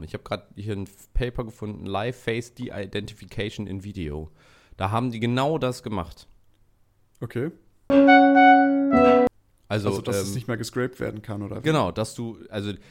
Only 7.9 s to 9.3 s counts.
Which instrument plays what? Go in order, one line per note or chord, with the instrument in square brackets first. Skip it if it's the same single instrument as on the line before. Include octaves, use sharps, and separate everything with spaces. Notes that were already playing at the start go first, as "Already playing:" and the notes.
Already playing: [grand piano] C#4
[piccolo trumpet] F#5
F#5
[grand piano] B3 [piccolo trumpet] E5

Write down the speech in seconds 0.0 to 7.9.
Ich habe gerade hier ein Paper gefunden, Live Face De-Identification in Video. Da haben die genau das gemacht. Okay.